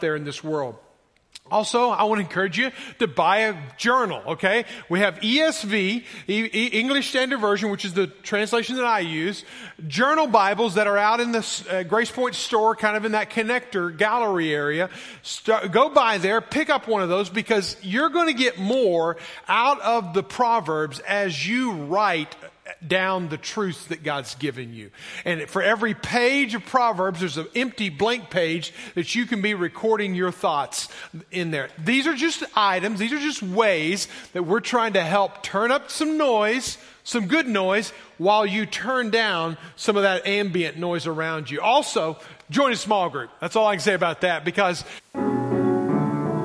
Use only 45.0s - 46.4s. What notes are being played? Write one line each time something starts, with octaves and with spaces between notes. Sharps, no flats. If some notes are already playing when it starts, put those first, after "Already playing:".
B2 G#3 C#4
A2 F#3 C#4 F#4
D3 F#3 A3
D3 A3 E4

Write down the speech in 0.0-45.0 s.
there in this world. Also, I want to encourage you to buy a journal, okay? We have ESV, English Standard Version, which is the translation that I use, journal Bibles that are out in the uh, Grace Point store, kind of in that connector gallery area. Start, go by there, pick up one of those because you're going to get more out of the Proverbs as you write down the truth that God's given you. And for every page of Proverbs, there's an empty blank page that you can be recording your thoughts in there. These are just items, these are just ways that we're trying to help turn up some noise, some good noise, while you turn down some of that ambient noise around you. Also, join a small group. That's all I can say about that because